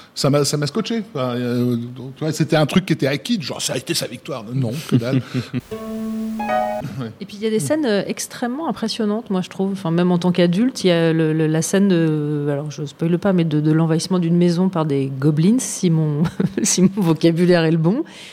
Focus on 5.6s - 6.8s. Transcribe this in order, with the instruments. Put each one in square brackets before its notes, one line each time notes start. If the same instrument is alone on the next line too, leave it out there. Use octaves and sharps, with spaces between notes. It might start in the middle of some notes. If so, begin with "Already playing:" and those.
[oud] A3
[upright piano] G#5
D#5 F#5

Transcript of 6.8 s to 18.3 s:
Et puis il y a des scènes euh, extrêmement impressionnantes, moi je trouve. Enfin, même en tant qu'adulte, il y a le- le- la scène de, alors je spoile pas, mais de, de l'envahissement d'une maison par des goblins, si mon, si mon vocabulaire est le bon.